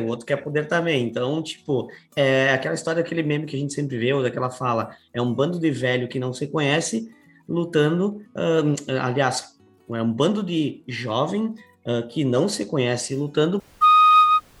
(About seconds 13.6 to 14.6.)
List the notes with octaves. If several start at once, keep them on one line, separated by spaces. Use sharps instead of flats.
D#6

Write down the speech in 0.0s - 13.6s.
o outro quer poder também. Então, tipo, é aquela história, aquele meme que a gente sempre vê, ou daquela fala, é um bando de velho que não se conhece lutando, aliás, é um bando de jovem uh, que não se conhece lutando